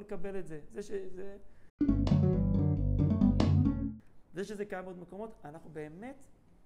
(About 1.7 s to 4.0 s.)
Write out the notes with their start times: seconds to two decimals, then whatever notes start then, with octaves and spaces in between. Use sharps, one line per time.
1.81 D4
1.88 G1 A3 C#4
2.11 F#2 D3 F#3 A3
2.23 F#3
2.33 G1 E3 G3
2.54 F#2 D3
2.77 G1
2.99 F#2 D3
3.10 A3
3.21 G1 G3 B3
3.43 F#2 D3 A3 C#4
3.57 B3
3.65 E1 A3 C#4